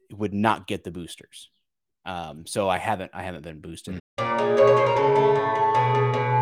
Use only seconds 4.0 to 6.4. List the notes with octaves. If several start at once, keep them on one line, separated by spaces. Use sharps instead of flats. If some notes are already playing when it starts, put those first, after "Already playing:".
A#2 D5
G#3
B2 C#5
C#5
B2 C5
A#4
C#3 A4
A3
A2
A3
B2 G#4
B2
B2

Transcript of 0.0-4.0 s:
would not get the boosters. Um, so I haven't I haven't been boosted mm.